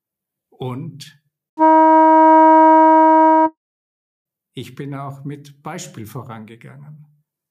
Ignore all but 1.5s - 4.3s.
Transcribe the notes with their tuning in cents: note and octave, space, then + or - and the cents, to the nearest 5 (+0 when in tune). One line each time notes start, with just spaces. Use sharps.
D#4 +35